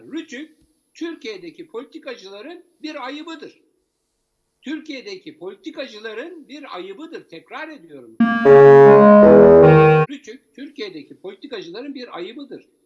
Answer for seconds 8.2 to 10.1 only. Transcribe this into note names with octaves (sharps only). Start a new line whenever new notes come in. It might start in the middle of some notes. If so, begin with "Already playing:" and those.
Already playing: A#3
C#3
G#3
E2
D#3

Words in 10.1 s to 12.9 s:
Rütük, Türkiye'deki politikacıların bir ayıbıdır.